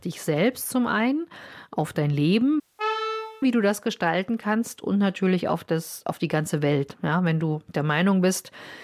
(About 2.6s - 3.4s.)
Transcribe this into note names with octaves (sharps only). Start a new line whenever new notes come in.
A4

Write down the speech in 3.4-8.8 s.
wie du das gestalten kannst und natürlich auf das, auf die ganze Welt. Ja, wenn du der Meinung bist,